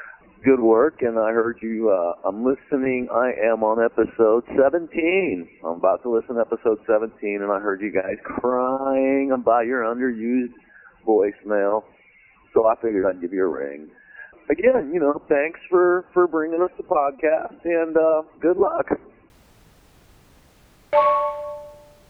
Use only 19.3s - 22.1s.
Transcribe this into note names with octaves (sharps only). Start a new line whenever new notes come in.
D5 A5 C#6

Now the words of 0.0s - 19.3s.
Good work, and I heard you. Uh, I'm listening. I am on episode 17. I'm about to listen to episode 17, and I heard you guys crying about your underused voicemail. So I figured I'd give you a ring. Again, you know, thanks for for bringing us the podcast, and uh, good luck.